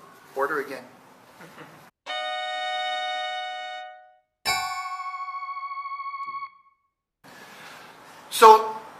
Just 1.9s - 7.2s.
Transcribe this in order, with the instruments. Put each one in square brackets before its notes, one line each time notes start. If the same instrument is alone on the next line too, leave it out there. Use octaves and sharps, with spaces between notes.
[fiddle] D#5 F#5
[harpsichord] F#5 G5 A5 [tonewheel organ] C#6